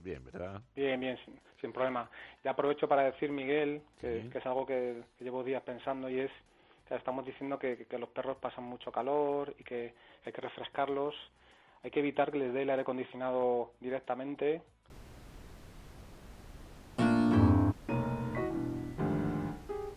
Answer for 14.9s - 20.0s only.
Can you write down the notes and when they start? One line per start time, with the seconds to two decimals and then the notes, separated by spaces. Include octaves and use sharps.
16.99 A#2 A3 A#3 D4
17.31 F2 G#2 A3 E4 G4
17.89 F1 B1 A#3 A#4 C#5 D#7
18.35 E2 F#4 D#5 C#6 B6
18.50 E2 G2 B2
18.98 G#1 D2 G2 F3 G3
19.69 G4 G#4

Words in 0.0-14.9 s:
Bien, ¿verdad? bien bien sin, sin problema y aprovecho para decir Miguel que, Sí. que es algo que, que llevo días pensando y es que estamos diciendo que, que los perros pasan mucho calor y que hay que refrescarlos hay que evitar que les dé el aire acondicionado directamente